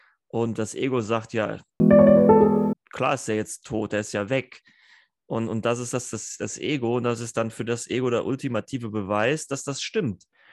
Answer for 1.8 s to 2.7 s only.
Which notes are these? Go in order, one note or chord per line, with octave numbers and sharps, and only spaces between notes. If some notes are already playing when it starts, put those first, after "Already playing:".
Already playing: E3 G#3 B3 F#4
D5
C#5
D5
B4
A4
G#4